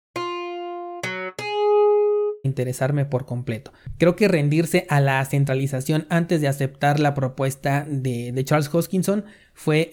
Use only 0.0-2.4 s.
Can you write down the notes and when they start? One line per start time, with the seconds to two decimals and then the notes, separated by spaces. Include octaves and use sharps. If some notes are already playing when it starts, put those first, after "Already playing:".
0.16 F4
1.03 F#3
1.39 G#4